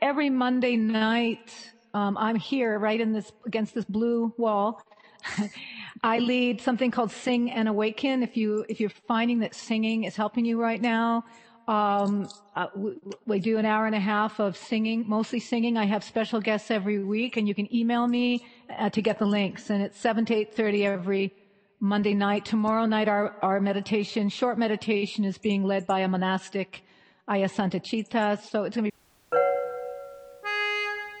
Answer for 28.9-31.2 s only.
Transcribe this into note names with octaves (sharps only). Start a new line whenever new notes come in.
B4 C#5 F#5
G#4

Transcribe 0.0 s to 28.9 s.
every Monday night, um, I'm here, right in this against this blue wall. I lead something called Sing and Awaken. If you if you're finding that singing is helping you right now, um, uh, we, we, do an hour and a half of singing, mostly singing. I have special guests every week, and you can email me uh, to get the links. And it's seven to eight thirty every Monday night. Tomorrow night, our, our meditation, short meditation is being led by a monastic, Aya Chita. So it's going to